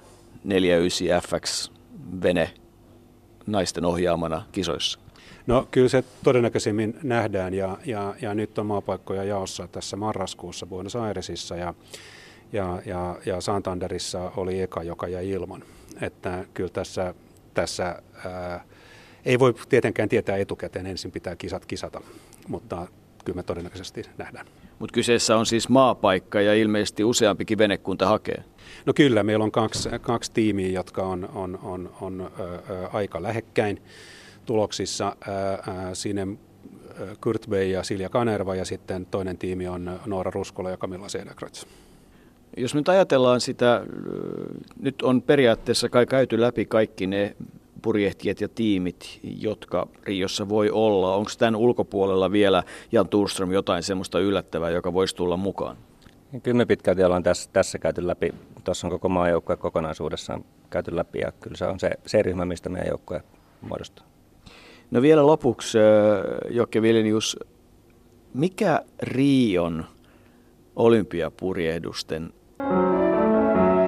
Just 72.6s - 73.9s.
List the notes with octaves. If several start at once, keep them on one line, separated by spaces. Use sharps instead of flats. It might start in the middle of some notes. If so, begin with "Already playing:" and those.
Already playing: C#4 C5
F#3
E4 D5
A3
C#4 E5
F#3